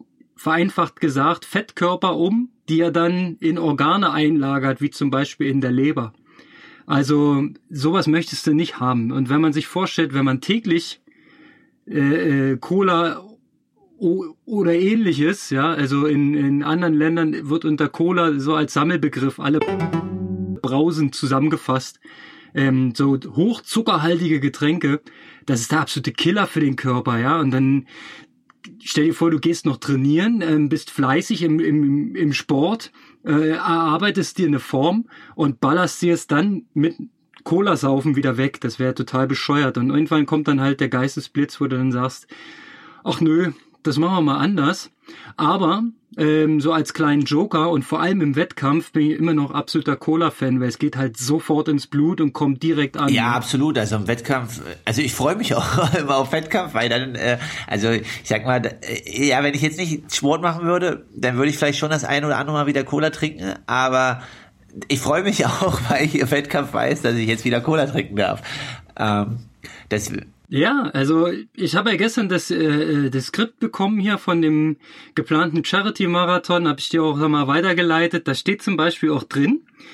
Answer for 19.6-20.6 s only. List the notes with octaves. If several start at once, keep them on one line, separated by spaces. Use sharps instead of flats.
A4
G2 F#3 G3 G4
E3 E4
E3 E4